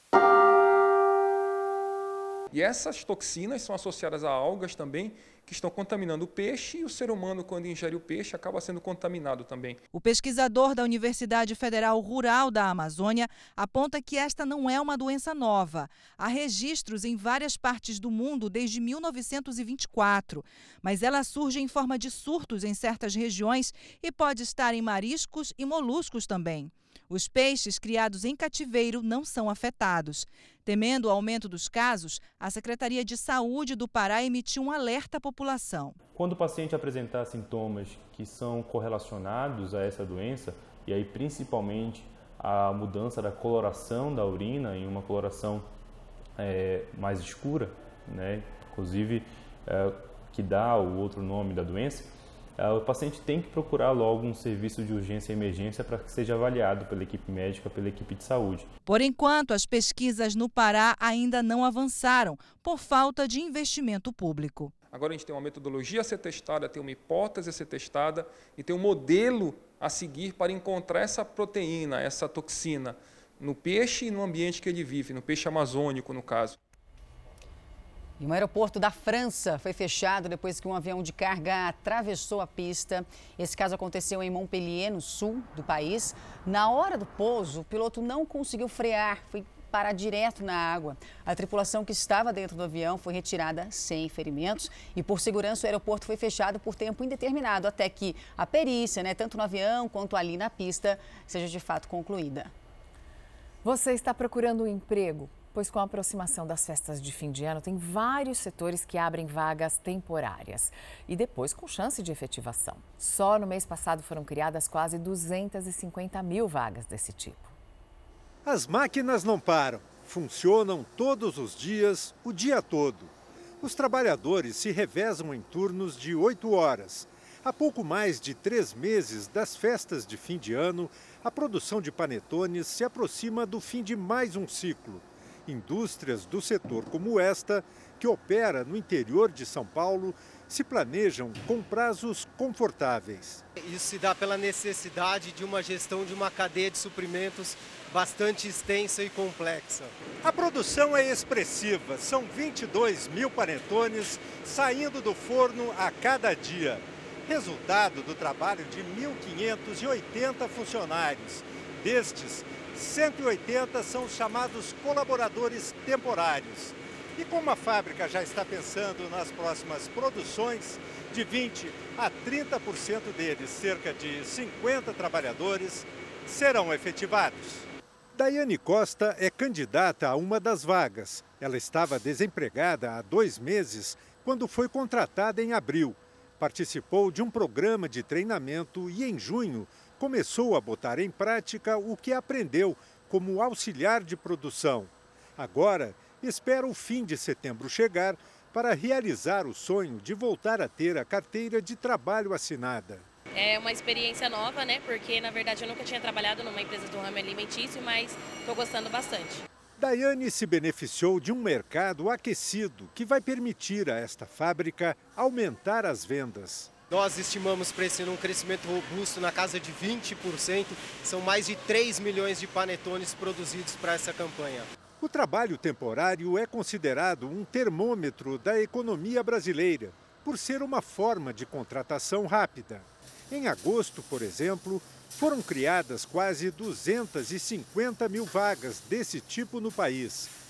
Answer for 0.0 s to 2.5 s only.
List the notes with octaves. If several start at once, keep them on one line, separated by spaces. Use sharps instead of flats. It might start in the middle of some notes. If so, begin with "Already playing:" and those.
G4 F5 A#5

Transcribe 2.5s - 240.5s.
E essas toxinas são associadas a algas também que estão contaminando o peixe e o ser humano, quando ingere o peixe, acaba sendo contaminado também. O pesquisador da Universidade Federal Rural da Amazônia aponta que esta não é uma doença nova. Há registros em várias partes do mundo desde 1924, mas ela surge em forma de surtos em certas regiões e pode estar em mariscos e moluscos também. Os peixes criados em cativeiro não são afetados. Temendo o aumento dos casos, a Secretaria de Saúde do Pará emitiu um alerta à população. Quando o paciente apresentar sintomas que são correlacionados a essa doença, e aí principalmente a mudança da coloração da urina em uma coloração é, mais escura, né? inclusive é, que dá o outro nome da doença, o paciente tem que procurar logo um serviço de urgência e emergência para que seja avaliado pela equipe médica, pela equipe de saúde. Por enquanto, as pesquisas no Pará ainda não avançaram por falta de investimento público. Agora a gente tem uma metodologia a ser testada, tem uma hipótese a ser testada e tem um modelo a seguir para encontrar essa proteína, essa toxina no peixe e no ambiente que ele vive, no peixe amazônico, no caso. E um aeroporto da França foi fechado depois que um avião de carga atravessou a pista. Esse caso aconteceu em Montpellier, no sul do país. Na hora do pouso, o piloto não conseguiu frear, foi parar direto na água. A tripulação que estava dentro do avião foi retirada sem ferimentos e, por segurança, o aeroporto foi fechado por tempo indeterminado até que a perícia, né, tanto no avião quanto ali na pista, seja de fato concluída. Você está procurando um emprego? Pois com a aproximação das festas de fim de ano, tem vários setores que abrem vagas temporárias e depois com chance de efetivação. Só no mês passado foram criadas quase 250 mil vagas desse tipo. As máquinas não param, funcionam todos os dias, o dia todo. Os trabalhadores se revezam em turnos de oito horas. Há pouco mais de três meses das festas de fim de ano, a produção de panetones se aproxima do fim de mais um ciclo indústrias do setor como esta, que opera no interior de São Paulo, se planejam com prazos confortáveis. Isso se dá pela necessidade de uma gestão de uma cadeia de suprimentos bastante extensa e complexa. A produção é expressiva, são 22 mil panetones saindo do forno a cada dia. Resultado do trabalho de 1.580 funcionários. Destes, 180 são os chamados colaboradores temporários. E como a fábrica já está pensando nas próximas produções, de 20 a 30% deles, cerca de 50 trabalhadores, serão efetivados. Daiane Costa é candidata a uma das vagas. Ela estava desempregada há dois meses quando foi contratada em abril. Participou de um programa de treinamento e, em junho, começou a botar em prática o que aprendeu como auxiliar de produção. Agora, espera o fim de setembro chegar para realizar o sonho de voltar a ter a carteira de trabalho assinada. É uma experiência nova, né? Porque na verdade eu nunca tinha trabalhado numa empresa do ramo alimentício, mas estou gostando bastante. Daiane se beneficiou de um mercado aquecido que vai permitir a esta fábrica aumentar as vendas. Nós estimamos para esse um crescimento robusto na casa de 20%. São mais de 3 milhões de panetones produzidos para essa campanha. O trabalho temporário é considerado um termômetro da economia brasileira, por ser uma forma de contratação rápida. Em agosto, por exemplo, foram criadas quase 250 mil vagas desse tipo no país.